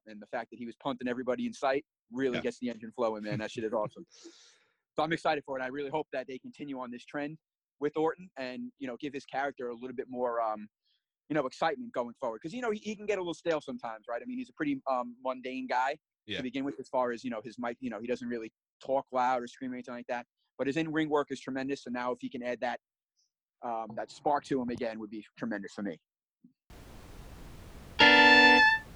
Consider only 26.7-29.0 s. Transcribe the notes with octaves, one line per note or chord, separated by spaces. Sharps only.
B3 D4 A#4 A5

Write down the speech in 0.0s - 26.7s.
And the fact that he was punting everybody in sight really Yeah. gets the engine flowing, man. That shit is awesome. So I'm excited for it. I really hope that they continue on this trend with Orton and you know give his character a little bit more um, you know excitement going forward because you know he, he can get a little stale sometimes, right? I mean, he's a pretty um, mundane guy Yeah. to begin with, as far as you know his mic. You know, he doesn't really talk loud or scream or anything like that. But his in ring work is tremendous. So now if he can add that um, that spark to him again, would be tremendous for me.